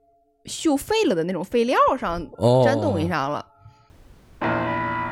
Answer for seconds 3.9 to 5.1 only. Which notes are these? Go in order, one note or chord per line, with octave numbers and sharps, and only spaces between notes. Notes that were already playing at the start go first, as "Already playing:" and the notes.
A#1 E2 C5
B5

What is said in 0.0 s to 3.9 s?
绣废了的那种废料上哦，粘东西上了。